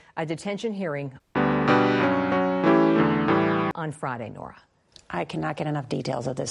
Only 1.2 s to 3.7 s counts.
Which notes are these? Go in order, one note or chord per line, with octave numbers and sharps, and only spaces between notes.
D2 D3 G3 B3
B2 G3 D4 G4 B4
G2 F#3 C#4
F#3 C#4 F#4
E3 A3 C#4 E4 G4
E2 D3 A3
A2 E3 G3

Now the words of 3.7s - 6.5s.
on Friday, Norah. I cannot get enough details of this